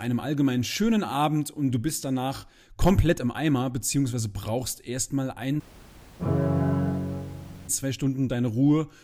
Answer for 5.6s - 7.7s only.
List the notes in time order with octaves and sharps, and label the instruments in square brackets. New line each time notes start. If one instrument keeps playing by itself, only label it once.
[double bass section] F#2 C#3 E3